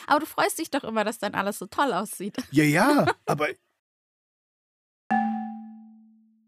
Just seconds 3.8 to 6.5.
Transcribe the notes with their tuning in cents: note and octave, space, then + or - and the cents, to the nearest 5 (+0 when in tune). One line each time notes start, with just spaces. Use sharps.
A3 +5 F#5 +35